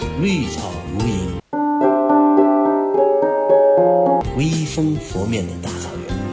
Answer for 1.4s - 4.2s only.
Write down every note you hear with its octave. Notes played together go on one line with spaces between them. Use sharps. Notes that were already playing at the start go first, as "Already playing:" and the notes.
D4
G4 C5 E5
D4
G4 C5 E5
D#4
G#4 C#5
D#4
G#4 C#5
F3
C#4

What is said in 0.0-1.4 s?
绿草如茵、